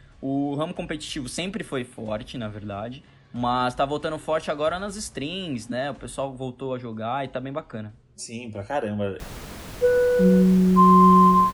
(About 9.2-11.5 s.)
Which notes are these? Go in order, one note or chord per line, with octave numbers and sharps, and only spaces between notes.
B4
F#3
C6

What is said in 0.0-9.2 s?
O ramo competitivo sempre foi forte, na verdade. Mas tá voltando forte agora nas strings, né? O pessoal voltou a jogar e tá bem bacana. Sim, pra caramba.